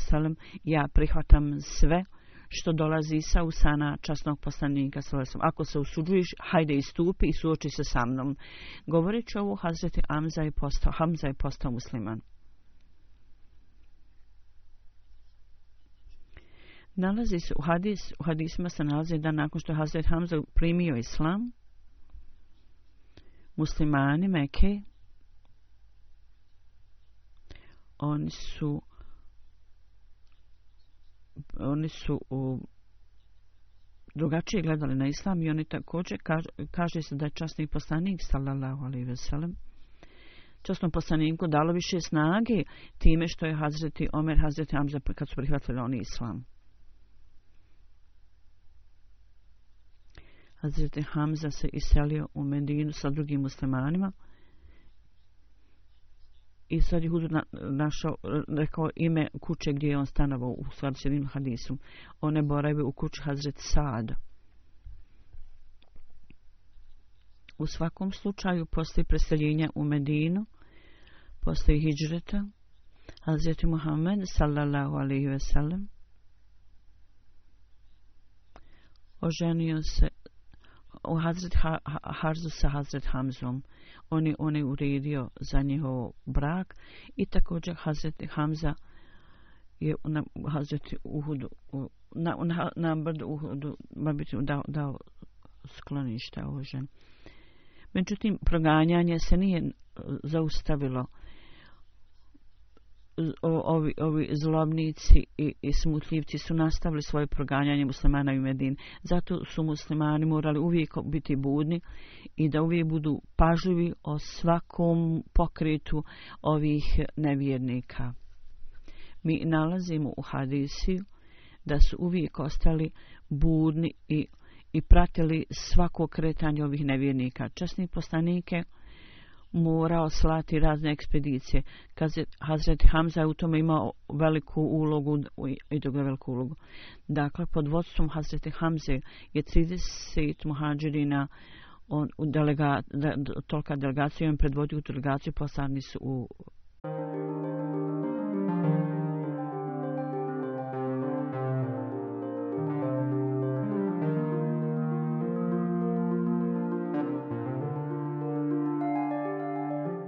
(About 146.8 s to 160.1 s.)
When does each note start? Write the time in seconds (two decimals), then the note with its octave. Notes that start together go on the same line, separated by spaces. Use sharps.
146.84 D#3 C5
146.98 D4
147.14 G4
147.29 D4
147.44 C5
147.59 D4
147.74 G4
147.88 D4
148.03 A#3 C5
148.18 G#3 D4
148.33 G3 G4
148.48 F3 D4
148.63 D#3 C5
148.79 D4
148.93 G4
149.08 D4
149.23 D3 C5
149.38 G5
149.53 G4
149.68 C4
149.83 C5
149.98 G5
150.13 G4
150.28 C4
150.43 C3 C5
150.58 G5
150.73 C3 G4
150.87 C4
151.02 D3 C5
151.18 G5
151.33 C3 G4
151.48 C4
151.62 A#2 C5
151.77 D4
151.92 G4
152.07 D4
152.22 C5
152.37 D4
152.52 D#3 G4
152.67 D3 D4
152.82 C3 C5
152.97 D4
153.12 G4
153.28 D4
153.42 C5
153.56 D4
153.63 G#3
153.72 G3 G4
153.87 F3 D4
154.02 D#3 A#4
154.17 A#3
154.32 F4
154.47 A#3
154.62 A#4
154.77 A#3
154.91 F4
155.07 A#3
155.21 F3 A#4
155.36 A#3
155.52 F4
155.66 A#3
155.81 A#4
155.96 A#3
156.11 F4
156.27 A#3
156.41 A#4
156.56 D4
156.72 F4
156.86 D4
156.94 D3
157.01 C3 A#4
157.16 D4
157.31 A#2 F4
157.46 C3 D4
157.61 D3 A#4
157.76 D4
157.91 F4
158.05 D4
158.21 A#4
158.36 D4
158.51 F4
158.66 D4
158.81 F5
158.96 G#5
159.11 D5
159.25 G4
159.40 F5
159.56 G#5
159.71 D5
159.85 F3 G4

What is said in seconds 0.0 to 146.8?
salam. Ja prihvatam sve što dolazi sa usana časnog poslanika, salalala Ako se usuđuješ, hajde istupi i suoči se sa mnom. Govoreći ovo, Hazreti Amza je postao, Hamza je postao musliman. Nalazi se u, hadis, u hadisima se nalazi da nakon što Hazret Hamza primio islam, muslimani Meke, oni su oni su u drugačije gledali na islam i oni također kaže, kaže se da je časni poslanik sallallahu alaihi ve sellem časnom poslaniku dalo više snage time što je Hazreti Omer, Hazreti Hamza kad su prihvatili oni islam. Hazreti Hamza se iselio u Medinu sa drugim muslimanima i sad je Huzur našao, rekao ime kuće gdje je on stanovao u skladu s jednim hadisom. One je u kući Hazret Sada. U svakom slučaju posle preseljenja u Medinu, posle hijđreta, Hazret Muhammed sallallahu alaihi ve sellem oženio se u Hazret ha, Harzu sa Hazret Hamzom. On je, on je uredio za njihov brak i također Hazret Hamza je na Hazret Uhudu, na, na, na brdu Uhudu, babiti dao, dao sklonište ovo žen. Međutim, proganjanje se nije e, zaustavilo ovi, ovi zlobnici i, i smutljivci su nastavili svoje proganjanje muslimana u Medin. Zato su muslimani morali uvijek biti budni i da uvijek budu pažljivi o svakom pokretu ovih nevjernika. Mi nalazimo u hadisiju da su uvijek ostali budni i, i pratili svako kretanje ovih nevjernika. Časni poslanike morao slati razne ekspedicije. Hazret Hamza je u tome imao veliku ulogu i dobro veliku ulogu. Dakle, pod vodstvom Hazreti Hamze je 30 muhađirina on u delega, de, tolika delegacija on predvodio u delegaciju poslani su u